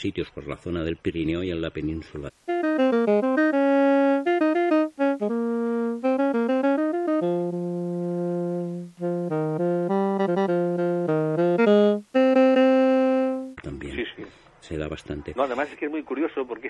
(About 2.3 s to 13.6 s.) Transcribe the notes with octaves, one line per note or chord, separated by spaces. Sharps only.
F4
D#4
C4
A#3
G#3
C4
D#4
C#4
F4
D#4
F4
D#4
C#4
G#3
A#3
C4
C#4
A#3
C4
C#4
D#4
F4
D#4
F3
F3
F3
D#3
F3
G3
G3
F3
G3
F3
F3
D#3
F3
A#3
G#3
C4
C4
C4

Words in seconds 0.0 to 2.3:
sitios, por la zona del Pirineo y en la península